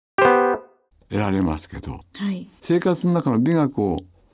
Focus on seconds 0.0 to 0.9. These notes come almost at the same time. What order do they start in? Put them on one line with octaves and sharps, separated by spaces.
G4 C5 B3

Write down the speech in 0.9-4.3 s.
得られますけど、はい、生活の中の美学を